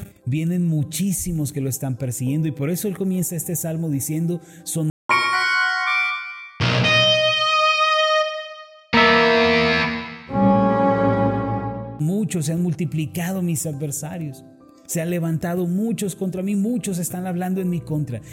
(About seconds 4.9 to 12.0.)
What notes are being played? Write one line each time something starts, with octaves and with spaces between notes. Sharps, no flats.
C6 C#6 F6 A#6 C#7 D7
F#5 A#6 B6
D6
B1 A#2
D#5
E3 A#3 B3 E5
A#1 A2 G3 C#4